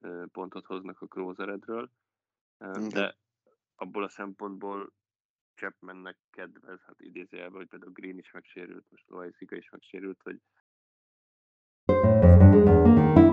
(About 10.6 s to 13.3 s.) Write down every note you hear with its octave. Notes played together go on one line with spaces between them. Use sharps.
C5
A2
F2
G2
G#3
E2
A#3
D#3
E4